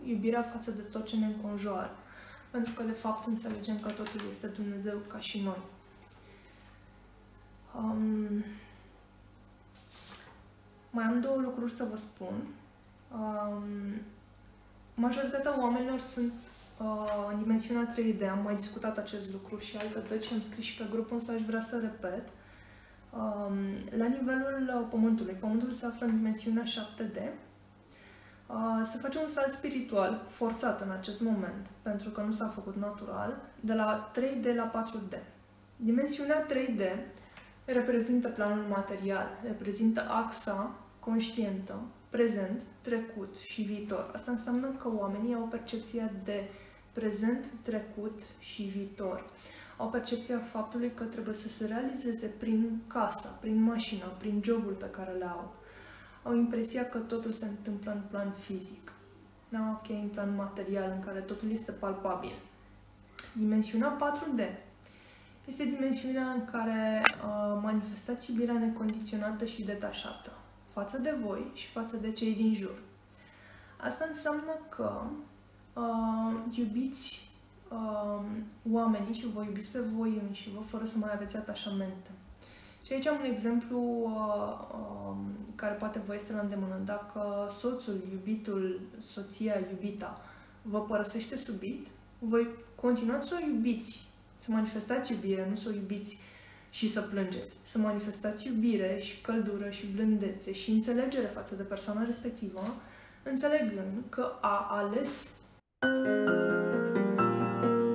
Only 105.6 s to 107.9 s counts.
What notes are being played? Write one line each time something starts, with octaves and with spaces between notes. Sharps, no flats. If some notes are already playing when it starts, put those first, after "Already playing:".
C4 F#6
G#3
F3 F6
F3
A#3
G3
A#2 E6
A#2
A#3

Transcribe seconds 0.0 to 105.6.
iubirea față de tot ce ne înconjoară. Pentru că, de fapt, înțelegem că totul este Dumnezeu ca și noi. Um, mai am două lucruri să vă spun. Um, majoritatea oamenilor sunt uh, în dimensiunea 3D. Am mai discutat acest lucru și altă dată și am scris și pe grupul însă aș vrea să repet. Um, la nivelul uh, Pământului, Pământul se află în dimensiunea 7D. Uh, se face un salt spiritual forțat în acest moment, pentru că nu s-a făcut natural, de la 3D la 4D. Dimensiunea 3D reprezintă planul material, reprezintă axa conștientă, prezent, trecut și viitor. Asta înseamnă că oamenii au percepția de prezent, trecut și viitor. Au percepția faptului că trebuie să se realizeze prin casa, prin mașină, prin jobul pe care le au. Au impresia că totul se întâmplă în plan fizic. Da, ok, în plan material, în care totul este palpabil. Dimensiunea 4D este dimensiunea în care uh, manifestați iubirea necondiționată și detașată față de voi și față de cei din jur. Asta înseamnă că uh, iubiți uh, oamenii și vă iubiți pe voi înși vă fără să mai aveți atașamente. Și aici am un exemplu uh, uh, care poate vă este la îndemână. Dacă soțul, iubitul, soția, iubita vă părăsește subit, voi continuați să o iubiți, să manifestați iubire, nu să o iubiți și să plângeți. Să manifestați iubire și căldură și blândețe și înțelegere față de persoana respectivă, înțelegând că a ales